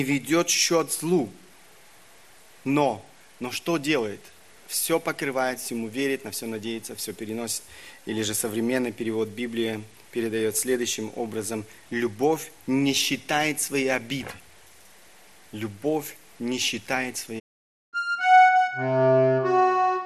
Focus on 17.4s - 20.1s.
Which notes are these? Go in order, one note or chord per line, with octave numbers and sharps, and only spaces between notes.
F6
F#5
F#5
C3
F#4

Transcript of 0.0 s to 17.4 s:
ведет счет злу, но, но что делает? Все покрывает, всему верит, на все надеется, все переносит. Или же современный перевод Библии передает следующим образом. Любовь не считает свои обиды. Любовь не считает свои